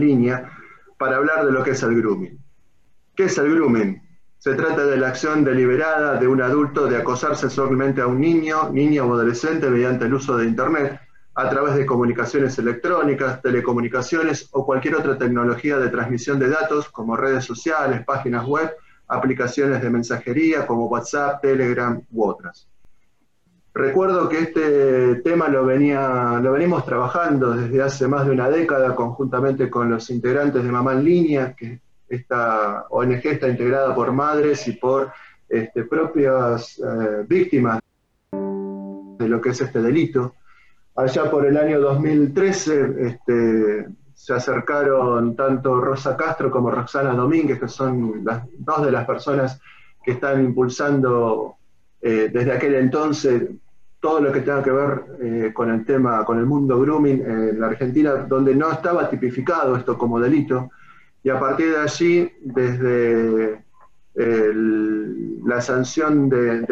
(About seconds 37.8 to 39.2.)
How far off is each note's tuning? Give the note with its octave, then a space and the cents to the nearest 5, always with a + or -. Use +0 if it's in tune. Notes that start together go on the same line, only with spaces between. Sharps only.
G3 +0 D4 +0 G4 -5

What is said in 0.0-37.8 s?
Línea para hablar de lo que es el grooming. ¿Qué es el grooming? Se trata de la acción deliberada de un adulto de acosar sexualmente a un niño, niña o adolescente mediante el uso de Internet a través de comunicaciones electrónicas, telecomunicaciones o cualquier otra tecnología de transmisión de datos como redes sociales, páginas web, aplicaciones de mensajería como WhatsApp, Telegram u otras. Recuerdo que este tema lo, venía, lo venimos trabajando desde hace más de una década conjuntamente con los integrantes de Mamá en Línea, que esta ONG está integrada por madres y por este, propias eh, víctimas